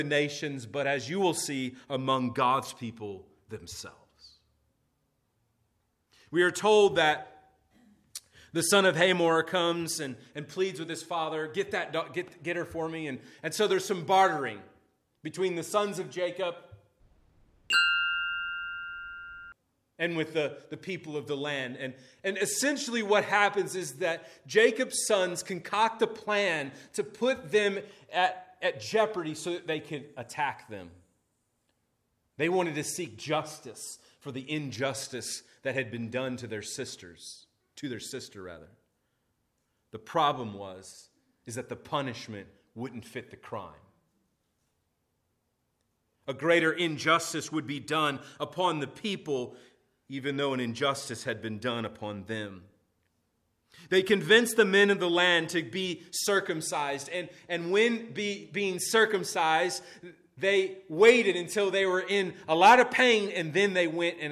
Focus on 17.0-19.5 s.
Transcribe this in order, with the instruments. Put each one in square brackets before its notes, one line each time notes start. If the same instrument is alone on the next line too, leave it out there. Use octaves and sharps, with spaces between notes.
[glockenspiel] F6 G6 E7 F7